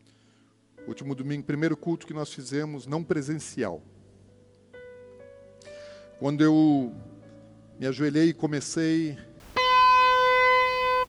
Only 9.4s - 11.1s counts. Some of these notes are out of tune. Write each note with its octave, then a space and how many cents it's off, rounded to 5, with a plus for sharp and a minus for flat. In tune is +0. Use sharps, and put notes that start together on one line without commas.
B4 +45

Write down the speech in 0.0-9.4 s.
último domingo, primeiro culto que nós fizemos, não presencial. Quando eu me ajoelhei e comecei